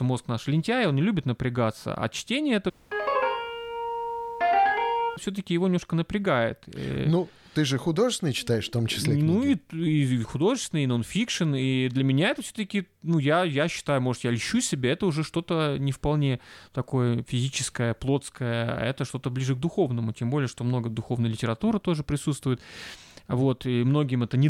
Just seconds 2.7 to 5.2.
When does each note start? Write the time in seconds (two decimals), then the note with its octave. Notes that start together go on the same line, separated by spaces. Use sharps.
2.91 G#4
2.99 D#5
3.07 C#5
3.15 C5
3.22 A#4
4.41 F4
4.53 G4
4.66 G#4
4.77 A#4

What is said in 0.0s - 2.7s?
мозг наш лентяй, он не любит напрягаться, а чтение это